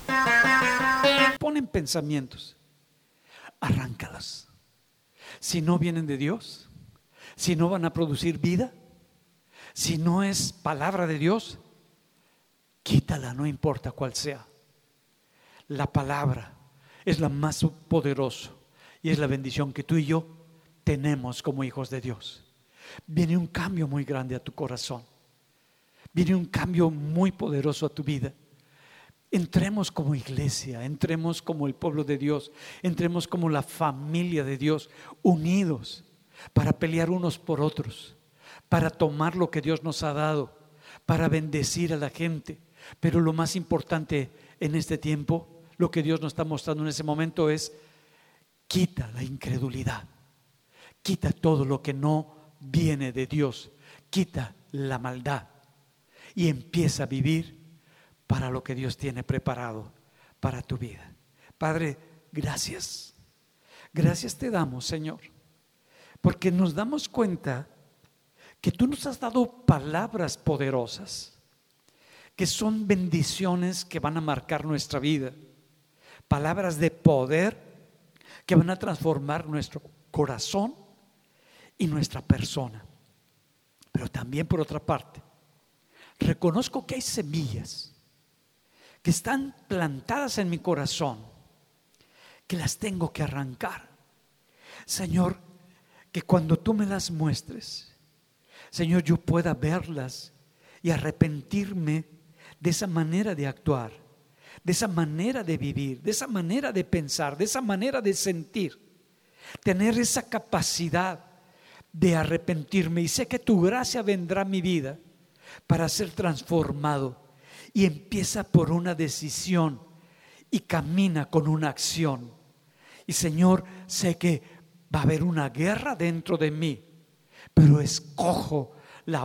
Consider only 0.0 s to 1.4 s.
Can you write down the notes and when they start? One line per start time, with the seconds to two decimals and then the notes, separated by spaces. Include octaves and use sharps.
0.08 C4
0.26 A#3
0.44 C4
0.62 B3
0.79 C4
1.03 C#4
1.18 C4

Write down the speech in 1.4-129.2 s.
ponen pensamientos. Arráncalas. Si no vienen de Dios, si no van a producir vida, si no es palabra de Dios, quítala, no importa cuál sea. La palabra es la más poderosa y es la bendición que tú y yo tenemos como hijos de Dios viene un cambio muy grande a tu corazón. Viene un cambio muy poderoso a tu vida. Entremos como iglesia, entremos como el pueblo de Dios, entremos como la familia de Dios, unidos para pelear unos por otros, para tomar lo que Dios nos ha dado, para bendecir a la gente. Pero lo más importante en este tiempo, lo que Dios nos está mostrando en ese momento es, quita la incredulidad, quita todo lo que no viene de Dios, quita la maldad y empieza a vivir para lo que Dios tiene preparado para tu vida. Padre, gracias. Gracias te damos, Señor, porque nos damos cuenta que tú nos has dado palabras poderosas, que son bendiciones que van a marcar nuestra vida, palabras de poder que van a transformar nuestro corazón y nuestra persona. Pero también por otra parte, reconozco que hay semillas que están plantadas en mi corazón, que las tengo que arrancar. Señor, que cuando tú me las muestres, Señor, yo pueda verlas y arrepentirme de esa manera de actuar, de esa manera de vivir, de esa manera de pensar, de esa manera de sentir. Tener esa capacidad de arrepentirme y sé que tu gracia vendrá a mi vida para ser transformado. Y empieza por una decisión y camina con una acción. Y Señor, sé que va a haber una guerra dentro de mí, pero escojo la